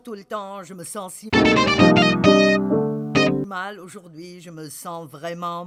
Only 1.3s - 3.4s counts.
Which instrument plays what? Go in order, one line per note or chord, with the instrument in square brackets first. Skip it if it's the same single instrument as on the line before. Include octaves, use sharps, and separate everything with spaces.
[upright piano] D2 C3 G3 A#3 D#4 [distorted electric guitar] A4
[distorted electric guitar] A4
C5
D5
[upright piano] C2 C3 F3 A#3 D#4 [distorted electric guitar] D#5
[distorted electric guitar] F5
D#5
[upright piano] C2 C3 G3 D4 [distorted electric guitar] D#5
[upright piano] D3 A3 D4
[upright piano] D3 G3 C4 [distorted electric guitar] D#5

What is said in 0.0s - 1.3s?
tout le temps je me sens si